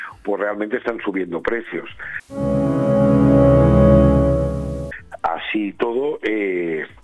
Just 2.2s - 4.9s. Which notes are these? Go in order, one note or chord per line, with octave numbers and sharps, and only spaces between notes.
C#2 C3 D#3 E3 G#3 C#4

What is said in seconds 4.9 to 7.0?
Así todo, eh,